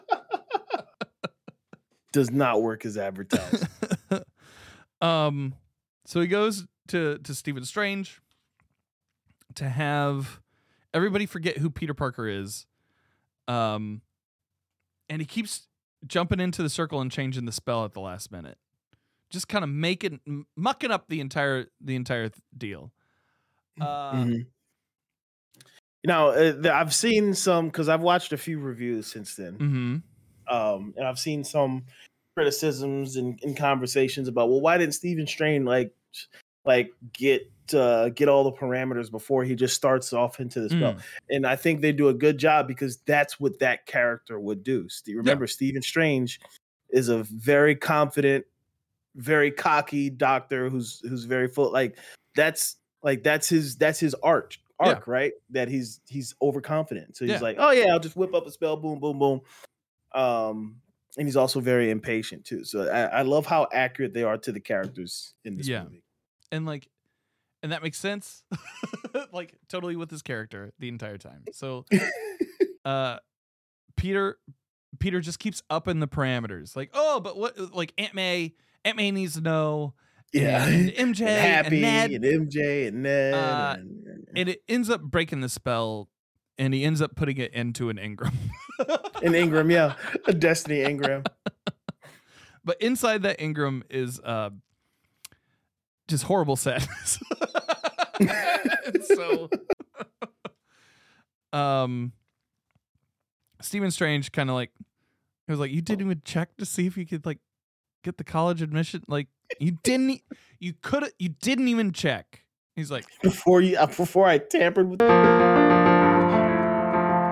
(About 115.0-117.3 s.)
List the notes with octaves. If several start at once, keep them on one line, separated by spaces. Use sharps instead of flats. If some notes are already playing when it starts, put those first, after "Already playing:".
Already playing: A#3
F3
A#3
F3
D4
F3
F3
G2
F3
A3
E4
E4
F3
F3
F3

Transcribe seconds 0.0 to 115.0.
Does not work as advertised. um so he goes to to Stephen Strange to have everybody forget who Peter Parker is. Um and he keeps jumping into the circle and changing the spell at the last minute. Just kind of making mucking up the entire the entire deal. Uh Mhm. Now, uh, I've seen some because I've watched a few reviews since then, mhm. um, and I've seen some criticisms and, and conversations about, well, why didn't Stephen Strange like like get uh, get all the parameters before he just starts off into the spell? Mm. And I think they do a good job because that's what that character would do. Ste- Remember, Stephen Strange is a very confident, very cocky doctor who's who's very full. Like that's like that's his that's his art arc, right? That he's he's overconfident. So he's Yeah. like, oh yeah, I'll just whip up a spell, boom, boom, boom. Um, and he's also very impatient too. So I, I love how accurate they are to the characters in this Yeah. movie. and like and that makes sense like totally with his character the entire time so uh peter peter just keeps upping the parameters like oh but what like aunt may aunt may needs to know Yeah. and mj And and, Happy ned and MJ and Ned. Uh, and, and it ends up breaking the spell and he ends up putting it into an engram an Engram, yeah. A Destiny Engram. but inside that engram is uh just horrible sadness so um Stephen Strange kind of like he was like you didn't even check to see if you could like get the college admission like you didn't you could you didn't even check he's like Before you uh, before I tampered with